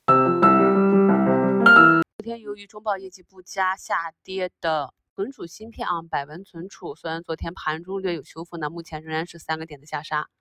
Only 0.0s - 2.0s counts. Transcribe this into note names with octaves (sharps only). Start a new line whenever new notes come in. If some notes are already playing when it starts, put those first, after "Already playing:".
C3 E6
F3
C2 E6
G3
G3
G3
C2
C3
G3
A#3
F6
E3 E6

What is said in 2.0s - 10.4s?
昨天由于中报业绩不佳下跌的存储芯片啊，百文存储虽然昨天盘中略有修复呢，目前仍然是三个点的下杀。